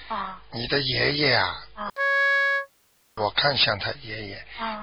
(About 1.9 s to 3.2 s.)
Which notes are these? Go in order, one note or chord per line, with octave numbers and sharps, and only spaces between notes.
C#5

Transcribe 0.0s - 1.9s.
啊。你的爷爷啊，啊。